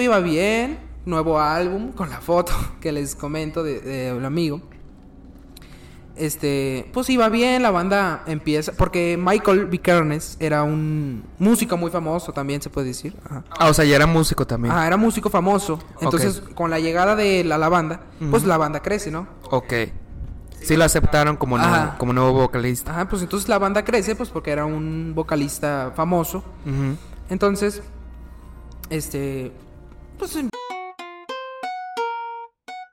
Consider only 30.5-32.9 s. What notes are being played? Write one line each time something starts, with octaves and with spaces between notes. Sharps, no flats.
B4
F#4
F4
C5
F#5
A#4
F#5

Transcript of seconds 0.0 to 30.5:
iba bien. Nuevo álbum. Con la foto que les comento de, de amigo. Este. Pues iba bien. La banda empieza. Porque Michael Vicarnes era un músico muy famoso también, se puede decir. Ajá. Ah, o sea, ya era músico también. Ah, era músico famoso. Entonces, con la llegada de la, la banda, pues la banda crece, ¿no? Ok. Sí lo aceptaron como, nuevo- como nuevo vocalista. Ajá, pues entonces la banda crece, pues porque era un vocalista famoso. Entonces, este, pues em-